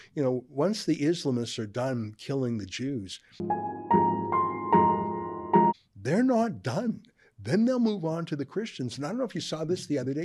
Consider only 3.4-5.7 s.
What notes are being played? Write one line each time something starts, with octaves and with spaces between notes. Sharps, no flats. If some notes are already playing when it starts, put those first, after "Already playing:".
Already playing: G#2 F3 G#3
G#5
G#2 F3 G#3 A#5
C6
G#2 F3 G#3 A#5
F3 G#3 A#5